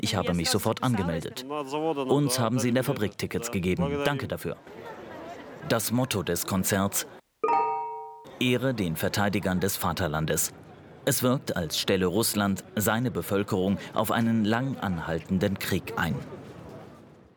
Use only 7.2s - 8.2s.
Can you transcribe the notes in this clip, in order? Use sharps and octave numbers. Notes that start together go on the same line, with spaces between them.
A4 G5 A#5